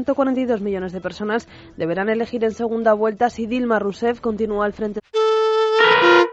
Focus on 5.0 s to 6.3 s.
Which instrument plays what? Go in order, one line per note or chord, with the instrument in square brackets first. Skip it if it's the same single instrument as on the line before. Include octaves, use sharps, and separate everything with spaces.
[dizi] A4
[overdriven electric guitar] A#4 B4
[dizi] F4